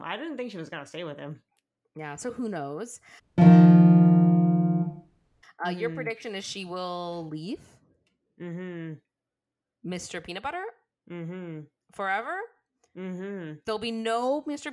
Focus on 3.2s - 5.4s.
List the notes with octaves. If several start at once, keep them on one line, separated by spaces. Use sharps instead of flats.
D#3 F3